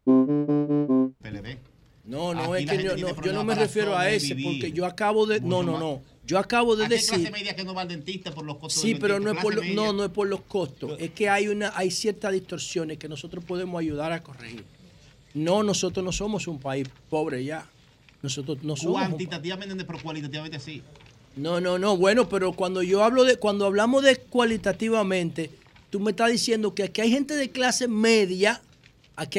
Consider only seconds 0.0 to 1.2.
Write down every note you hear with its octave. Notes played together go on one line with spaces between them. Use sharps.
C3
D3
D3
D3
C3